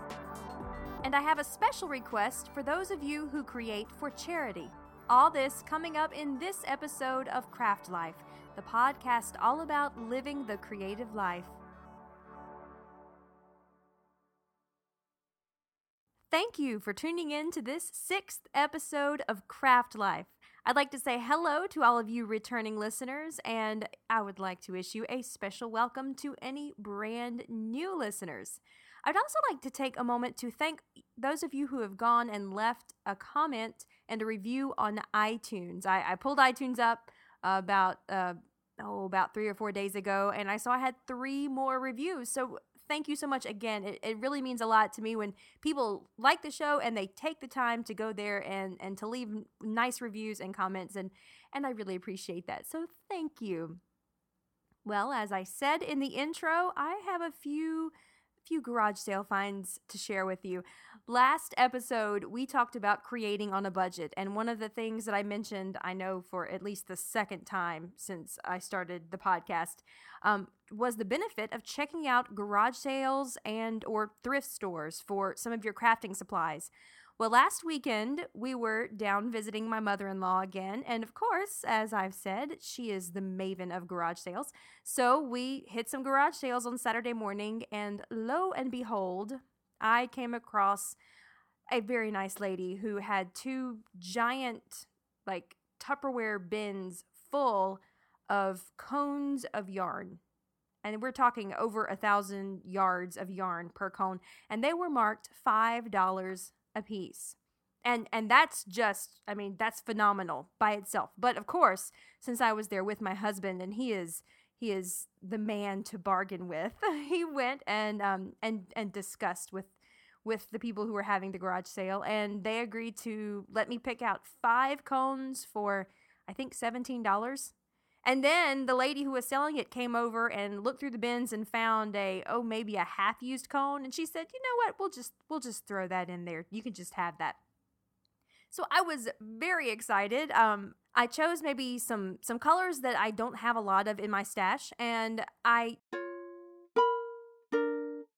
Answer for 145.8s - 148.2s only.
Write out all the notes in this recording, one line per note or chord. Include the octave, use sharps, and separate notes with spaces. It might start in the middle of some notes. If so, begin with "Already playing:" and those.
F4 C#5
A#4 B5
D4 A#4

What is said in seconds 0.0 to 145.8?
And I have a special request for those of you who create for charity. All this coming up in this episode of Craft Life, the podcast all about living the creative life. Thank you for tuning in to this sixth episode of Craft Life. I'd like to say hello to all of you returning listeners, and I would like to issue a special welcome to any brand new listeners. I'd also like to take a moment to thank those of you who have gone and left a comment and a review on iTunes. I, I pulled iTunes up about uh, oh about three or four days ago, and I saw I had three more reviews. So thank you so much again. It, it really means a lot to me when people like the show and they take the time to go there and, and to leave nice reviews and comments. And, and I really appreciate that. So thank you. Well, as I said in the intro, I have a few few garage sale finds to share with you. Last episode, we talked about creating on a budget, and one of the things that I mentioned, I know for at least the second time since I started the podcast, um, was the benefit of checking out garage sales and or thrift stores for some of your crafting supplies. Well, last weekend we were down visiting my mother in law again. And of course, as I've said, she is the maven of garage sales. So we hit some garage sales on Saturday morning. And lo and behold, I came across a very nice lady who had two giant, like, Tupperware bins full of cones of yarn. And we're talking over a thousand yards of yarn per cone. And they were marked $5 a piece. And and that's just I mean that's phenomenal by itself. But of course, since I was there with my husband and he is he is the man to bargain with, he went and um and and discussed with with the people who were having the garage sale and they agreed to let me pick out 5 cones for I think $17 and then the lady who was selling it came over and looked through the bins and found a oh maybe a half used cone and she said, "You know what? We'll just we'll just throw that in there. You can just have that." So I was very excited. Um I chose maybe some some colors that I don't have a lot of in my stash, and I